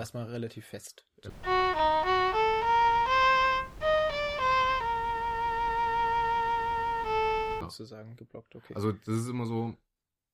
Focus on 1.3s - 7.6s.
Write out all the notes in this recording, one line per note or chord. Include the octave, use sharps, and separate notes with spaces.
F#4
D#4
F#4
A4
A#4
C5
D#5
D5
C5
A#4
A4